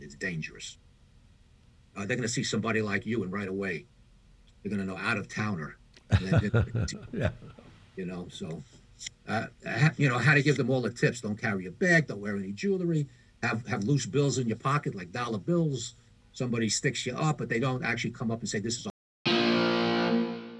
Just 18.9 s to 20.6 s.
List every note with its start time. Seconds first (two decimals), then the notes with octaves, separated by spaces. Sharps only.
19.28 F3 A#3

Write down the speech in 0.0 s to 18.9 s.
It's dangerous. Uh, they're going to see somebody like you, and right away, they're going to know out of towner." yeah you know. So, uh, you know, how to give them all the tips. Don't carry a bag. Don't wear any jewelry. Have have loose bills in your pocket, like dollar bills. Somebody sticks you up, but they don't actually come up and say this is a